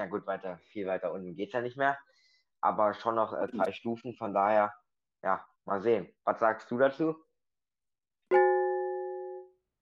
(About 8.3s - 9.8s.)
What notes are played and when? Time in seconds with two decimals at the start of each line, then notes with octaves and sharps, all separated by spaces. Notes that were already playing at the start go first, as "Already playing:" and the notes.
8.31 F#4 C5 G#5 A6